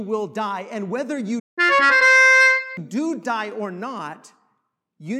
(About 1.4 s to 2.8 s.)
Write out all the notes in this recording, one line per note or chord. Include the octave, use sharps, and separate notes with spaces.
F4
C#5
C#4
C5
C5